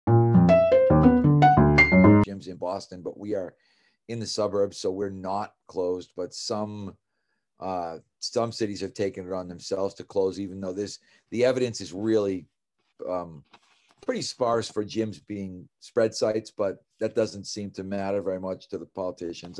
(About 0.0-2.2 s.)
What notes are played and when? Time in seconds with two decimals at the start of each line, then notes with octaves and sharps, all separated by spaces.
0.07 A#2
0.34 F2
0.49 E5
0.72 C5
0.90 D#2
1.03 B3
1.24 D3
1.42 F#5
1.57 D2
1.78 C7
1.92 F#2
2.04 G#2